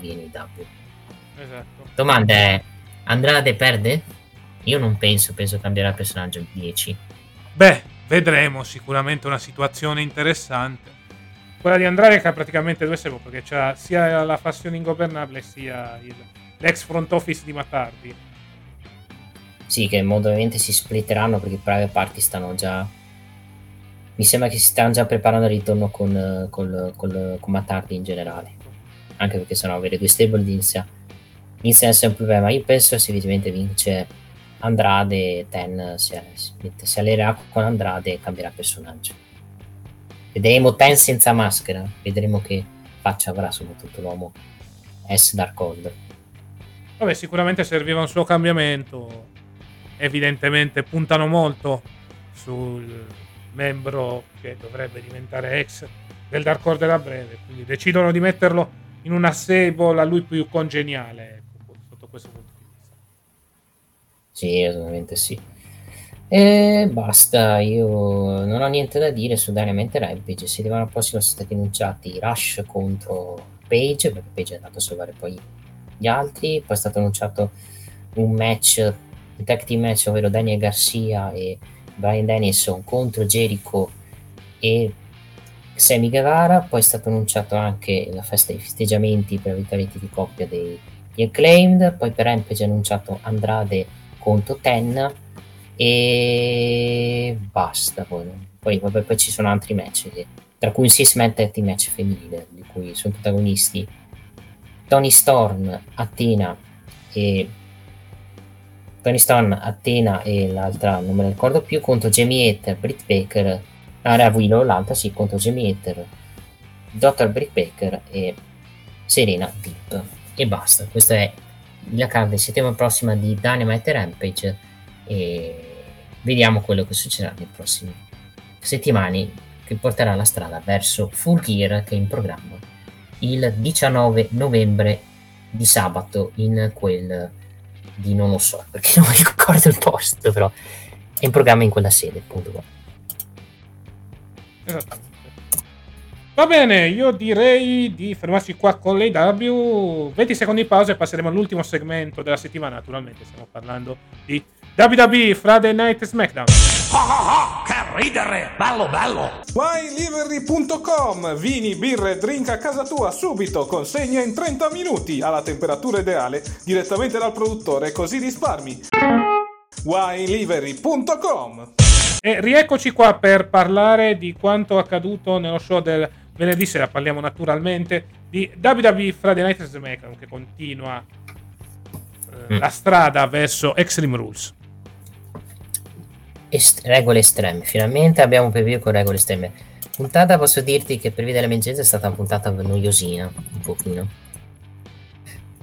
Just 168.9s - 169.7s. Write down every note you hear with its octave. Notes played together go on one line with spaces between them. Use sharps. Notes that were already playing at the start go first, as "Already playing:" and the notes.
A4
C#4
A#3
G#4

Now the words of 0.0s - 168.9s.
via in IW. Esatto. Domanda è, Andrade perde? Io non penso, penso cambierà il personaggio il 10. Beh, vedremo, sicuramente una situazione interessante quella di Andrade che ha praticamente due servo perché c'ha sia la fazione ingobernabile sia il, l'ex front office di Matardi. Sì, che ovviamente si splitteranno perché i private party stanno già. Mi sembra che si stanno già preparando il ritorno con, con, con, con Matardi in generale. Anche perché sennò avere due stable inizia, inizia a essere un problema. Io penso che se evidentemente vince Andrade, Ten si, si, allererà con Andrade e cambierà personaggio. Vedremo Ten senza maschera, vedremo che faccia avrà soprattutto l'uomo S Dark Order. Vabbè, sicuramente serviva un suo cambiamento. Evidentemente puntano molto sul membro che dovrebbe diventare ex del Dark Order a breve. Quindi decidono di metterlo in una stable a lui più congeniale ecco, sotto questo punto di vista. Sì, assolutamente sì. E basta, io non ho niente da dire su Dynamite Rampage. Settimana prossima sono stati annunciati Rush contro Page, perché Page è andato a salvare poi gli altri. Poi è stato annunciato un match, un tag team match, ovvero Daniel Garcia e Brian Dennison contro Jericho e Sammy Guevara. Poi è stato annunciato anche la festa dei festeggiamenti per la vitalità di coppia degli Acclaimed. Poi per Rampage è annunciato Andrade contro Ten e basta poi, poi, vabbè, poi ci sono altri match che, tra cui un six man tag match femminile di cui sono protagonisti Tony Storm, Athena e Storm, Athena e l'altra non me la ricordo più contro Jamie Hater, Britt Baker Area Willow, l'altra sì contro Jamie Hater Dr. Britt Baker e Serena Deep e basta, questa è la card di settimana prossima di Dynamite Rampage e vediamo quello che succederà nei prossimi settimane che porterà la strada verso Full Gear che è in programma il 19 novembre di sabato in quel di non lo so perché non mi ricordo il posto però è in programma in quella sede appunto Esattamente. Va bene, io direi di fermarci qua con l'AW. 20 secondi di pausa e passeremo all'ultimo segmento della settimana. Naturalmente stiamo parlando di WWE Friday Night SmackDown. Ah, ah, che ridere! Bello, bello! WineLivery.com Vini, birre, drink a casa tua subito, consegna in 30 minuti alla temperatura ideale direttamente dal produttore, così risparmi.